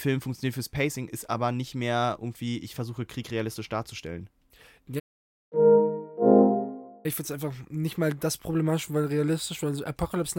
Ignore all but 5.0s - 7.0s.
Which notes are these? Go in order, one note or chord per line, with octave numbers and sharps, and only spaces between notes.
D#3 G#3 D#4 A#4
C3 G#3 C4 F4 A#4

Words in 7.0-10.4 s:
ich finde es einfach nicht mal das problematisch, weil realistisch, weil Apocalypse